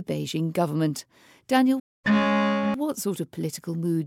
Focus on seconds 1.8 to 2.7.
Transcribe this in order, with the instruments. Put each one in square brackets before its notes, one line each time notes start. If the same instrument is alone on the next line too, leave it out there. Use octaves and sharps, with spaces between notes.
[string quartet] G#3 C#4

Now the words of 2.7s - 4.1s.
what sort of political mood